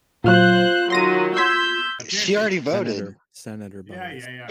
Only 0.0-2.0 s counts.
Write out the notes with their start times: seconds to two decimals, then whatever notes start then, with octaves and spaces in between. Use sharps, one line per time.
0.24 A#2 F#3 F4 C5 F#6
0.90 D#3 F#3 C6 A#6 D#7
1.37 C6 E6 G6 G#6 B6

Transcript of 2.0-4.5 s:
she already voted. Senator, Senator Yeah, Bubbles. yeah, yeah.